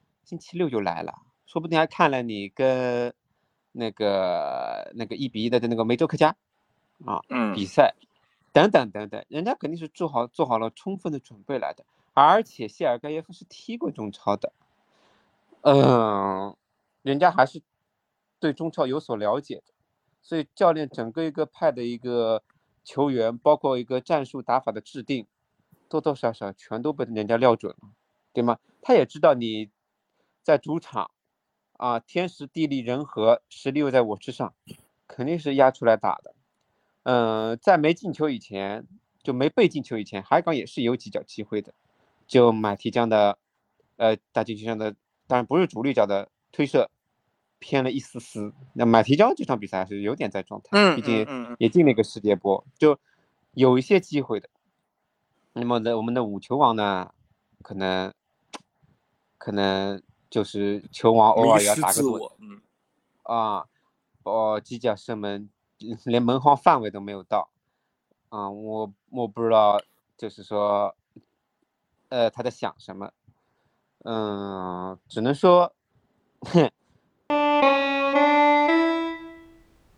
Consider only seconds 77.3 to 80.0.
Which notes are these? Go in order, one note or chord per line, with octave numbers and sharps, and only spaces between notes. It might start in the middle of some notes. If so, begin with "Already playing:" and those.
Already playing: D4
C#4
D4
E4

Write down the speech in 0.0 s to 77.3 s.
星期六就来了，说不定还看了你跟那个那个一比一的那个梅州客家。啊，嗯，比赛，等等等等，人家肯定是做好做好了充分的准备来的，而且谢尔盖耶夫是踢过中超的，嗯，人家还是对中超有所了解的，所以教练整个一个派的一个球员，包括一个战术打法的制定，多多少少全都被人家料准了，对吗？他也知道你在主场，啊，天时地利人和，实力又在我之上，肯定是压出来打的。嗯，在没进球以前，就没被进球以前，海港也是有几脚机会的，就马蹄江的，呃，大禁区上的，当然不是主力脚的推射，偏了一丝丝。那马蹄江这场比赛还是有点在状态，嗯毕竟也进了一个世界波，就有一些机会的。那么呢我们的五球王呢，可能可能就是球王偶尔也要打个盹嗯。啊，哦，机甲射门嗯连门框范围都没有到，啊，我我不知道，就是说，呃，他在想什么，嗯，只能说，哼，